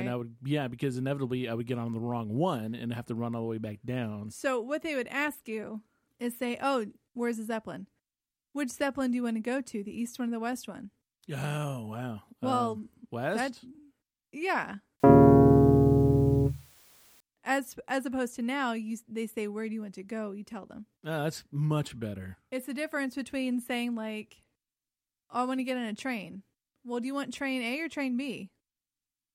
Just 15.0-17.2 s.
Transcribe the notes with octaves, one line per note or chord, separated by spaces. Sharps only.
D#2 A#2 C#3